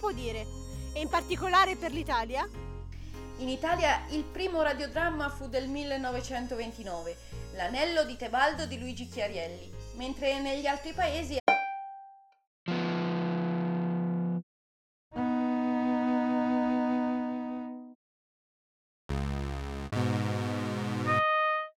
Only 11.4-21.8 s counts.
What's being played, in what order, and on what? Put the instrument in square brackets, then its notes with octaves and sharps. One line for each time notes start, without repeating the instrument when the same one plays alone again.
[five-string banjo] G5
[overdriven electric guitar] F3 B3
[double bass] B3 D#4
[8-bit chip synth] C#2
G#2 B2
[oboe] D#5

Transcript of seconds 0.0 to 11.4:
può dire? E in particolare per l'Italia? In Italia il primo radiodramma fu del 1929, L'anello di Tebaldo di Luigi Chiarielli, mentre negli altri paesi,